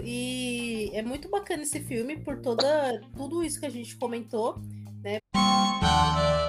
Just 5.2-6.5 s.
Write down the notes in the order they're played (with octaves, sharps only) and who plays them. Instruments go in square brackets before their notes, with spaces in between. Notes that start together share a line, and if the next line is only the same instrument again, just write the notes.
[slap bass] G3 A#3 [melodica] C4 F4 [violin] C#6
[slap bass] D#2 F3 [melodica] D4 F4 A4 [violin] F#5 G5
[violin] D5 [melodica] E5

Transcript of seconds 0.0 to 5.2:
E é muito bacana esse filme por toda tudo isso que a gente comentou, né?